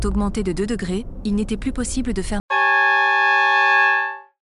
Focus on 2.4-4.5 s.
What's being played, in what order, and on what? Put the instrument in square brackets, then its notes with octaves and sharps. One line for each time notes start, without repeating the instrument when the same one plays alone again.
[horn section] G4 C#5 G#5 A5